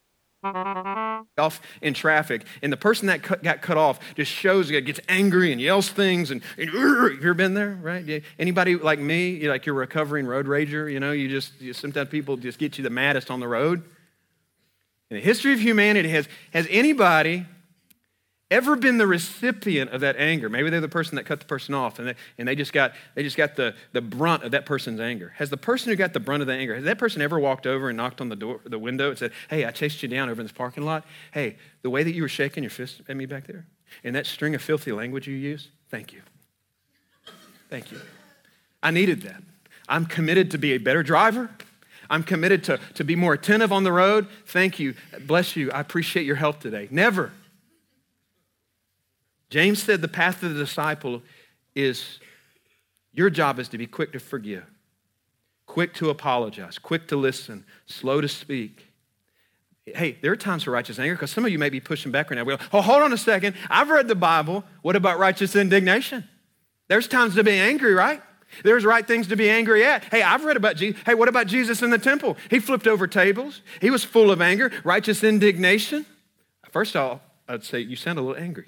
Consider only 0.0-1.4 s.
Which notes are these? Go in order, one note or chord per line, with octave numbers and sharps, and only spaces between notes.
G3
F#3
G3
F#3
G3
A3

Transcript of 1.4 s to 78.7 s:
off in traffic and the person that cut, got cut off just shows, uh, gets angry and yells things and, and you ever been there, right? Anybody like me, like you're a recovering road rager, you know, you just, you, sometimes people just get you the maddest on the road. In the history of humanity, has, has anybody ever been the recipient of that anger? Maybe they're the person that cut the person off and they, and they just got, they just got the, the brunt of that person's anger. Has the person who got the brunt of the anger, has that person ever walked over and knocked on the, door, the window and said, Hey, I chased you down over in this parking lot. Hey, the way that you were shaking your fist at me back there and that string of filthy language you used, thank you. Thank you. I needed that. I'm committed to be a better driver. I'm committed to, to be more attentive on the road. Thank you. Bless you. I appreciate your help today. Never. James said the path of the disciple is your job is to be quick to forgive, quick to apologize, quick to listen, slow to speak. Hey, there are times for righteous anger because some of you may be pushing back right now. We go, oh, hold on a second. I've read the Bible. What about righteous indignation? There's times to be angry, right? There's right things to be angry at. Hey, I've read about Jesus. Hey, what about Jesus in the temple? He flipped over tables. He was full of anger, righteous indignation. First of all, I'd say, You sound a little angry.